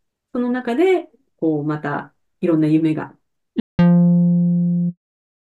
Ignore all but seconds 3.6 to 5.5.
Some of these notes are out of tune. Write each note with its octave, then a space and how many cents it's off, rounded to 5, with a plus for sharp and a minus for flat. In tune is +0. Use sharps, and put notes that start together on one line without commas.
F3 -5